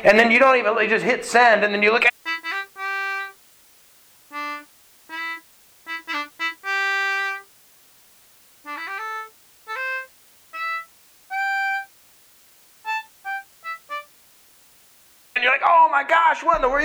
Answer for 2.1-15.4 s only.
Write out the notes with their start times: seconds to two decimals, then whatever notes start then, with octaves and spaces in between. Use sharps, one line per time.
2.26 E4
2.44 E4
2.52 G4
2.77 G4
4.33 D4
5.10 E4
5.88 E4
6.08 E4
6.13 D4
6.40 E4
6.65 G4
8.66 D4
8.77 E4
8.87 G4
8.99 A4
9.68 A4
9.76 C5
10.54 E5
11.31 G5
12.86 A5
13.25 G5
13.64 E5
13.90 D5